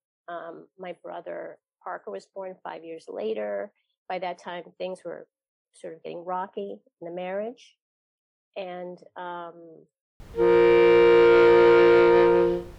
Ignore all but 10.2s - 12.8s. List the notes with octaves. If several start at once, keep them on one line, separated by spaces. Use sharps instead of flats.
F3 A#4